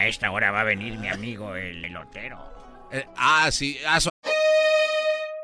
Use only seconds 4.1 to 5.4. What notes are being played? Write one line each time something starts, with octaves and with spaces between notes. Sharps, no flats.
D#5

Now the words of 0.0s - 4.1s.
a esta hora va a venir mi amigo el elotero. eh, ah, sí. A su